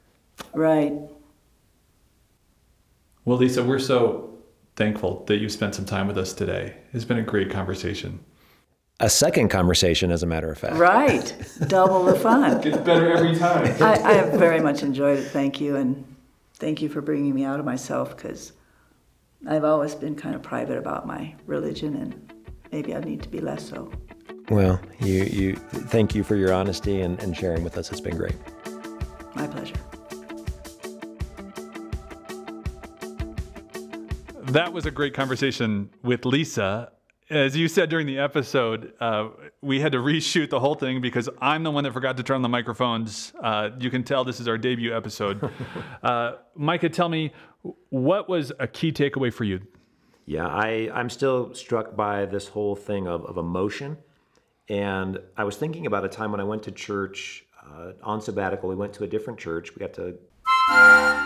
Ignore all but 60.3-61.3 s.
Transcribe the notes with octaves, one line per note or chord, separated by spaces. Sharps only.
C6 E6
D2 C4 D4 F5 F6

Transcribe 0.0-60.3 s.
Right. Well, Lisa, we're so thankful that you spent some time with us today. It's been a great conversation. A second conversation, as a matter of fact. Right. Double the fun. Gets better every time. I, I have very much enjoyed it. Thank you. And thank you for bringing me out of myself because I've always been kind of private about my religion and maybe I need to be less so. Well, you, you thank you for your honesty and, and sharing with us. It's been great. My pleasure. That was a great conversation with Lisa. As you said during the episode, uh, we had to reshoot the whole thing because I'm the one that forgot to turn on the microphones. Uh, you can tell this is our debut episode. uh, Micah, tell me, what was a key takeaway for you? Yeah, I, I'm still struck by this whole thing of, of emotion. And I was thinking about a time when I went to church uh, on sabbatical. We went to a different church. We got to